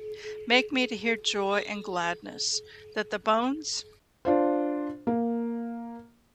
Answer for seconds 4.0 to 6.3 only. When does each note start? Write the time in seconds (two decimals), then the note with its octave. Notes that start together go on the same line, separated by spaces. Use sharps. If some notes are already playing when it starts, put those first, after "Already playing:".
4.25 D4 F4 C5
5.07 A#3